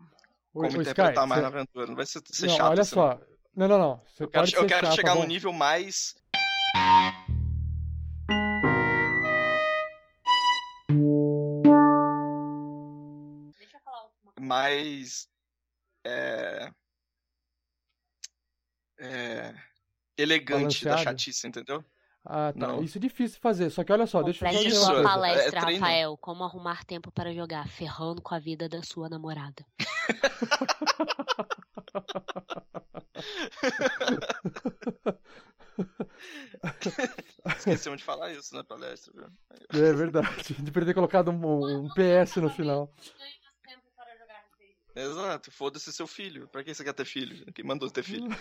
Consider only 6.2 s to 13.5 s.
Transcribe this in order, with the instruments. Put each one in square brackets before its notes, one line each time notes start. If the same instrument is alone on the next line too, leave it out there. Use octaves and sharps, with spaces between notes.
[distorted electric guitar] G5
[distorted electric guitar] F#2 [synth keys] A#5
[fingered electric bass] D#1
[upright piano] G#3 F7 [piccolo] B6
[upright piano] G#1 B2 C6 [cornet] A#4
[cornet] D#5
[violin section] B5
[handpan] D3
D4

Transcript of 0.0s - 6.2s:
O- Como o interpretar Sky, mais você- na aventura. Não vai ser, ser Não, chato olha assim, só. Não, não, não. Você Eu quero, pode eu ser quero chato, chegar tá num nível mais.